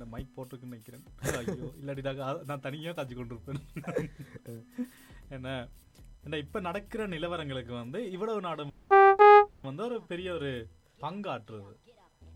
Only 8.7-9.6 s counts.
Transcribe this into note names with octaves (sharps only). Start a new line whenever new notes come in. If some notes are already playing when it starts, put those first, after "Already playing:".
G4
G#4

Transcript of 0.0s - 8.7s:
மைக் போட்டுருக்கு நினைக்கிறேன். ஐயோ இல்லாட்டி நான் அ- நான் தனியா காய்ச்சி கொண்டிருப்பேன். என்ன என்ன இப்ப நடக்கிற நிலவரங்களுக்கு வந்து இவ்வளவு நாடும்